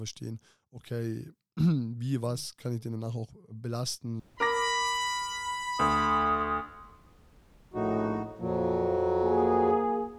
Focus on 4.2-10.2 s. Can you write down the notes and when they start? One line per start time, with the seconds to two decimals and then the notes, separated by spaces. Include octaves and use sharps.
4.40 A#4 B5 D6 A#6
5.79 D2 D#6
7.74 A#1 A2 D#4 F#4
8.39 F2 A#2 F3 F#3
9.24 A#3 G#4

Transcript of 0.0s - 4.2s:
verstehen, okay, wie, was kann ich denn danach auch belasten,